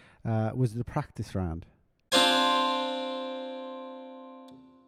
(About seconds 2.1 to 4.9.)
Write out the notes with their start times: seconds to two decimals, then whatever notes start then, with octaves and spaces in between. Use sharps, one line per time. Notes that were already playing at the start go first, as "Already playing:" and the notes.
2.12 C4 D4 F4 C5 G#5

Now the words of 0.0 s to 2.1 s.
uh, was the practice round